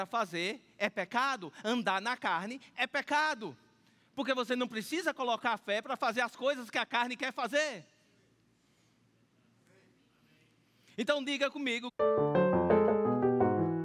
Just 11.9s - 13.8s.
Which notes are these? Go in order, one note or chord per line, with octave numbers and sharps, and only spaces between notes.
A3 D5
D3
F#3 C5
F2
G#3 A4
G#3 A4
B2 G#4
B2 G4
G#2 F#4
E3